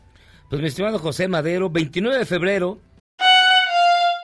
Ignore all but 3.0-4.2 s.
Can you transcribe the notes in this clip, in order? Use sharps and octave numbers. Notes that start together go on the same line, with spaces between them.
F#5
F5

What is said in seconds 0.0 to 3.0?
Pues mi estimado José Madero, 29 de febrero,